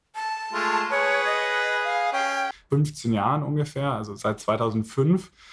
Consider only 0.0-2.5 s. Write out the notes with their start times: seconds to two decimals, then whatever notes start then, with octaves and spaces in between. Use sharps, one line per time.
0.15 A5
0.52 G#3 A3 F4
0.91 G#4 B4 C#5
1.25 D#5
1.84 F5
2.13 C#4 G5